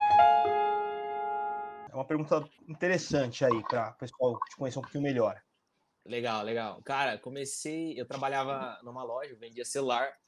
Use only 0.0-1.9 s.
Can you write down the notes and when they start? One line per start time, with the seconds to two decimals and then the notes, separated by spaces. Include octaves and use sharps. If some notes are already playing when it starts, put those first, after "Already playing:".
Already playing: G#5
0.10 G#5
0.19 F5
0.45 G#4